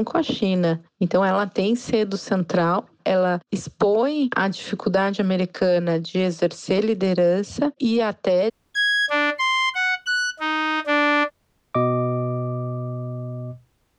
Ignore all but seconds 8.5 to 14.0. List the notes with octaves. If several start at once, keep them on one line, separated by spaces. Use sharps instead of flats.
G#6
D4
C6
F#5
F#6
D#4
D4
B2 D#5 D6